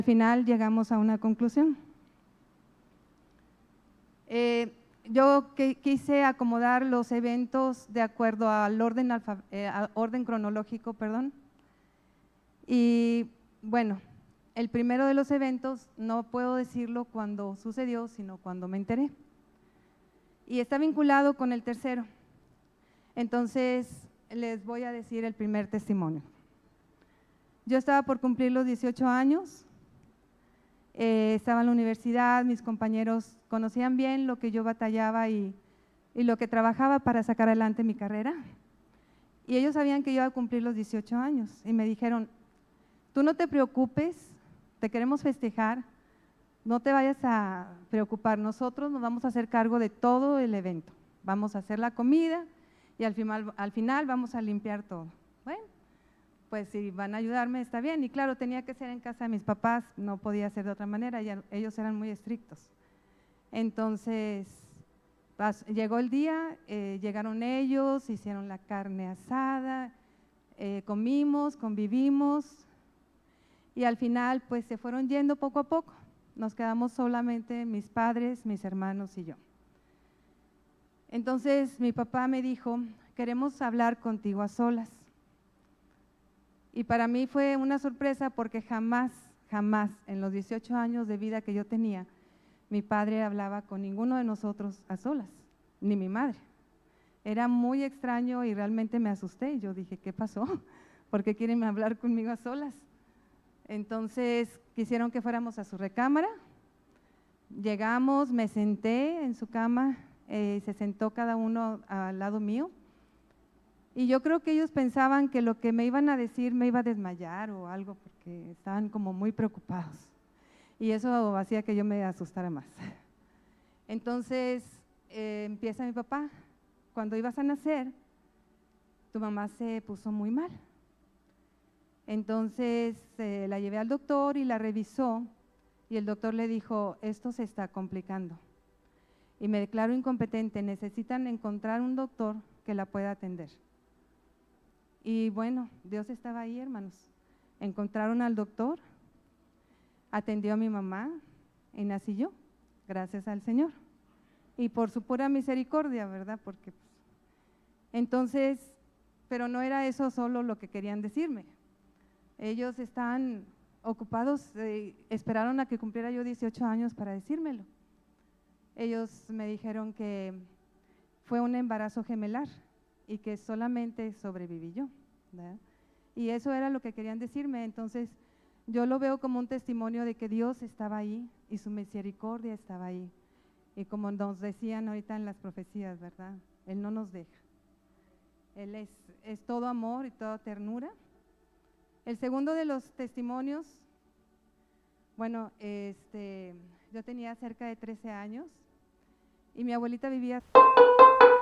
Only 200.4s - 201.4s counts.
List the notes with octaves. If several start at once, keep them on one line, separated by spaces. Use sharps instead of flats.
C5
B4
C5
B4